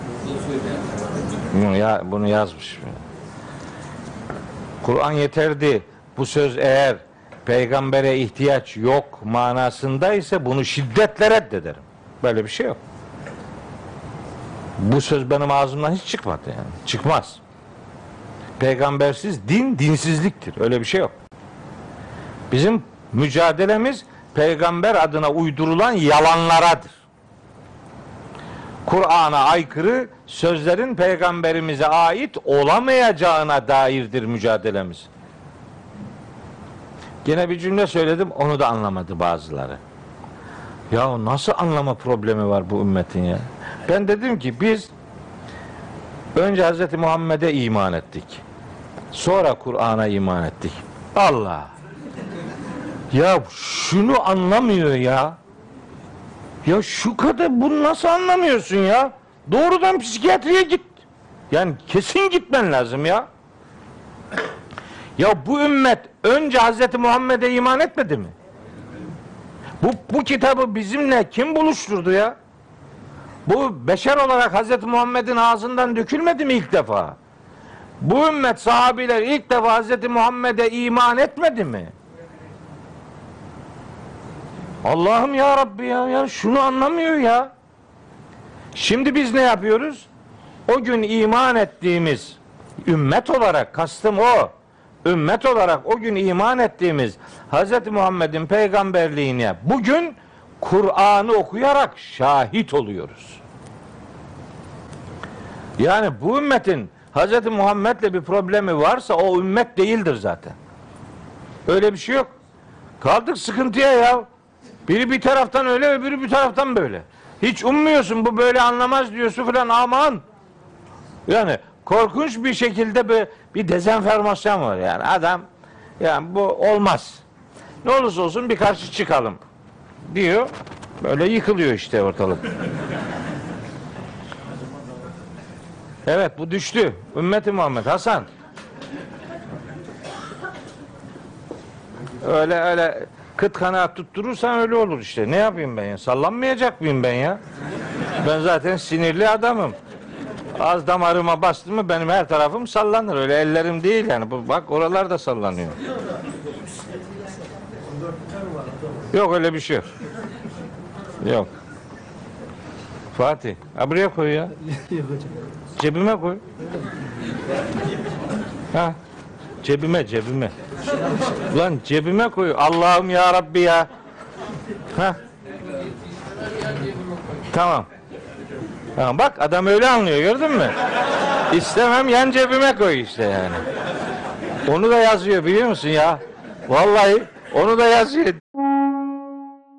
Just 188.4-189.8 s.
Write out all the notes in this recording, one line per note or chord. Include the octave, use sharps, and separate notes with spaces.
C#4